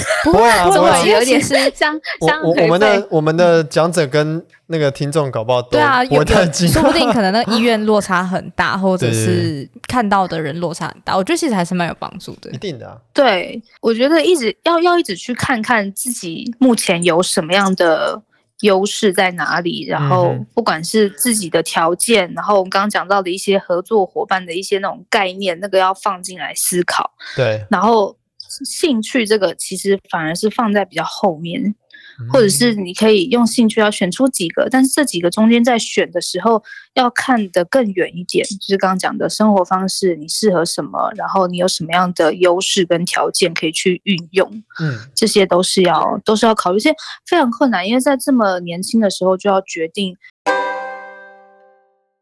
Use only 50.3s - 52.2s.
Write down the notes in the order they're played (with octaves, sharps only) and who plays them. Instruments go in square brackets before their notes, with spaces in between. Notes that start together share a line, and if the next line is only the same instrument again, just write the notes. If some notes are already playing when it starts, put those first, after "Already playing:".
[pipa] G3 G4 C5